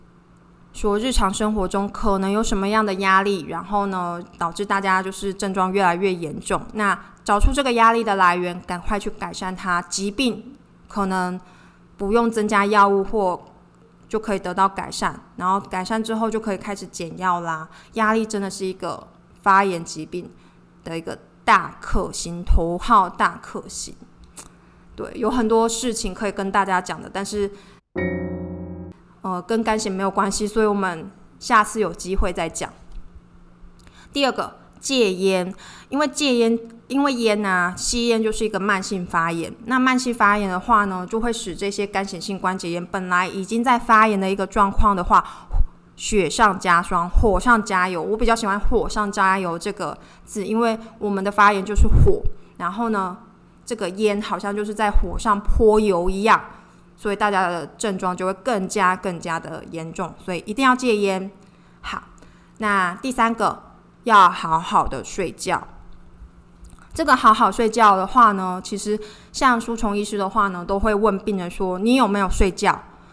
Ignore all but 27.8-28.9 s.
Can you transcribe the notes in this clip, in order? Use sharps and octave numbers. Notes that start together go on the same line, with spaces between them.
B1 F2 F#3 C#4 A#6 C#7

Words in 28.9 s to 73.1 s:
呃，跟肝炎没有关系，所以我们下次有机会再讲。第二个，戒烟，因为戒烟，因为烟啊，吸烟就是一个慢性发炎。那慢性发炎的话呢，就会使这些干显性关节炎本来已经在发炎的一个状况的话。雪上加霜，火上加油。我比较喜欢“火上加油”这个字，因为我们的发言就是火，然后呢，这个烟好像就是在火上泼油一样，所以大家的症状就会更加更加的严重。所以一定要戒烟。好，那第三个要好好的睡觉。这个好好睡觉的话呢，其实像书虫医师的话呢，都会问病人说：“你有没有睡觉？”